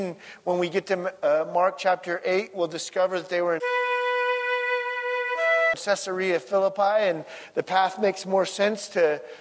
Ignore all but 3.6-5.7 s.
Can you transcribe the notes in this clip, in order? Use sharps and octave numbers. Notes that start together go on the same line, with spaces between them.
B4
E5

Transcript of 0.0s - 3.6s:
And when we get to uh, Mark chapter 8, we'll discover that they were in